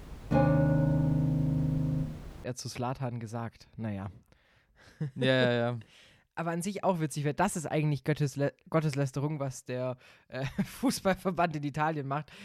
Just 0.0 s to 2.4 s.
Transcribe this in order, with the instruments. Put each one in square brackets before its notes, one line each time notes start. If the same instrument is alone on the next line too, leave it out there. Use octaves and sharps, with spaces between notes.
[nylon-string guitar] D#2 C3 D4 C5 C#5 G#5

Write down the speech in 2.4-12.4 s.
er zu Slatan gesagt? Naja. ja, ja, ja. Aber an sich auch witzig, weil das ist eigentlich Gotteslä Gotteslästerung, was der äh, Fußballverband in Italien macht.